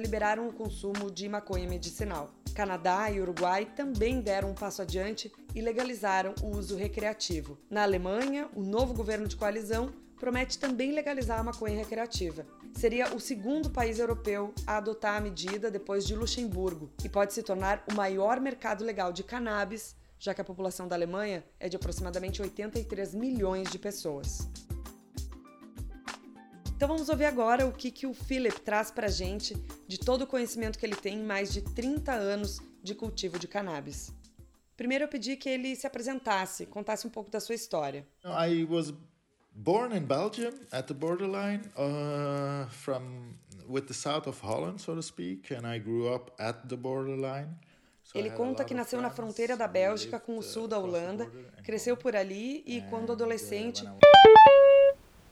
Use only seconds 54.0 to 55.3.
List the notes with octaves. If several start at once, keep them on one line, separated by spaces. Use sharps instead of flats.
D5
G5
A4
A5
C#5